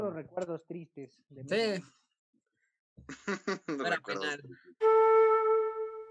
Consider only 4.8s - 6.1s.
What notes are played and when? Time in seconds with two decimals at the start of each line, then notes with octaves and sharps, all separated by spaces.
4.81 A4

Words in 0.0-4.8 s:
puros recuerdos tristes. De sí. no recuerdos.